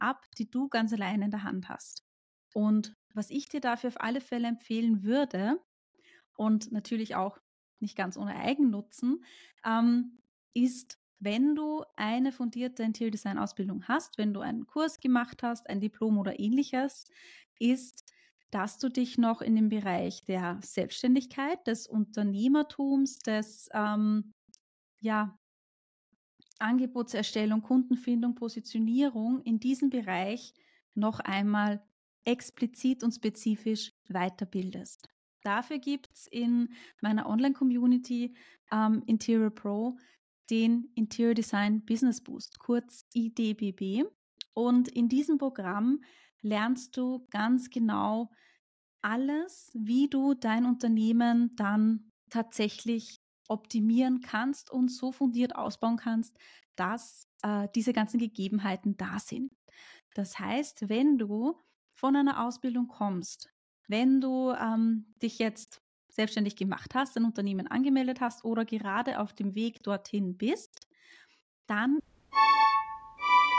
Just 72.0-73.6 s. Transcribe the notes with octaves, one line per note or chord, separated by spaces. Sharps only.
A5 C#6
B5 D6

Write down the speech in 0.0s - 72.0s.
ab, die du ganz alleine in der Hand hast. Und was ich dir dafür auf alle Fälle empfehlen würde, und natürlich auch nicht ganz ohne Eigennutzen, ähm, ist, wenn du eine fundierte Interior Design Ausbildung hast, wenn du einen Kurs gemacht hast, ein Diplom oder ähnliches, ist, dass du dich noch in dem Bereich der Selbstständigkeit, des Unternehmertums, des ähm, ja, Angebotserstellung, Kundenfindung, Positionierung in diesem Bereich noch einmal explizit und spezifisch weiterbildest. Dafür gibt es in meiner Online-Community ähm, Interior Pro den Interior Design Business Boost, kurz IDBB. Und in diesem Programm lernst du ganz genau alles, wie du dein Unternehmen dann tatsächlich optimieren kannst und so fundiert ausbauen kannst, dass äh, diese ganzen Gegebenheiten da sind. Das heißt, wenn du von einer Ausbildung kommst, wenn du ähm, dich jetzt selbstständig gemacht hast, ein Unternehmen angemeldet hast oder gerade auf dem Weg dorthin bist, dann